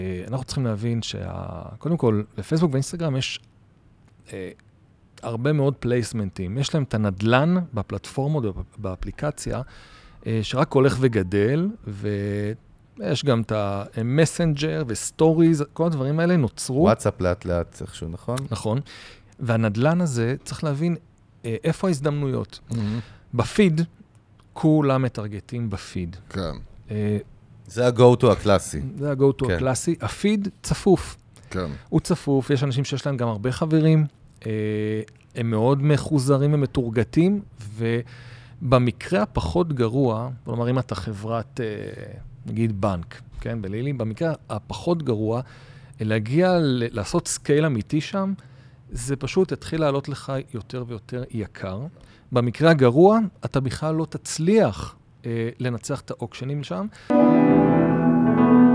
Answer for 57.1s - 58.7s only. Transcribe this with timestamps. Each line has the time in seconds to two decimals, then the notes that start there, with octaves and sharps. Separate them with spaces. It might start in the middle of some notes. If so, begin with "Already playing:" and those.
Already playing: B3 D4
57.19 E3
57.34 C3
57.48 D2
57.64 E3
57.78 B2
57.93 B2
58.08 B2
58.23 E2 A3
58.38 B2 B3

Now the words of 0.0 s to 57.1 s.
אנחנו צריכים להבין שקודם כל, לפייסבוק ואינסטגרם יש הרבה מאוד פלייסמנטים. יש להם את הנדלן בפלטפורמות, באפליקציה, אה, שרק הולך וגדל, ויש גם את המסנג'ר ו stories, כל הדברים האלה נוצרו. וואטסאפ לאט לאט איכשהו, נכון? נכון. והנדלן הזה, צריך להבין אה, איפה ההזדמנויות. בפיד, כולם מטרגטים בפיד. כן. אה, זה ה-go-to הקלאסי. זה ה-go-to כן. הקלאסי. הפיד צפוף. כן. הוא צפוף, יש אנשים שיש להם גם הרבה חברים, אה, הם מאוד מחוזרים ומטורגטים, ובמקרה הפחות גרוע, כלומר, אם אתה חברת, אה, נגיד בנק, כן, בלילי, במקרה הפחות גרוע, להגיע, לעשות scale אמיתי שם, זה פשוט יתחיל לעלות לך יותר ויותר יקר. במקרה הגרוע, אתה בכלל לא תצליח אה, לנצח את האוקשנים שם,